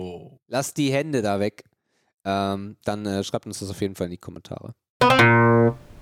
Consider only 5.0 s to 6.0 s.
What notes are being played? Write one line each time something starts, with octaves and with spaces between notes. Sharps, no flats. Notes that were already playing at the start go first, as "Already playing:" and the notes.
B3
C4
A#2